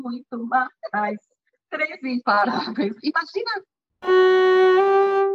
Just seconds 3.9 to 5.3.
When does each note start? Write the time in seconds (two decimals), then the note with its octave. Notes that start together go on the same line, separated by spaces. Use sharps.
4.05 F#4
4.78 G4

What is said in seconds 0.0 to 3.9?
muito mais. Três imparáveis. Imagina